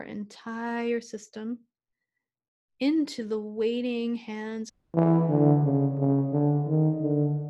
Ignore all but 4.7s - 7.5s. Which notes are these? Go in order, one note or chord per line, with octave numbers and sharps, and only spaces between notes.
E3
D3
C#3
C#3
D3
D#3
D3